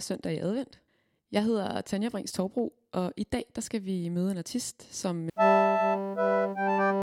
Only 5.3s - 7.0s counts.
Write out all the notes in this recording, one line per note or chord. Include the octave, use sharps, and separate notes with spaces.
G3 E5 A5
G3
G3 B4 E5
G3 G5
A5
D5 G5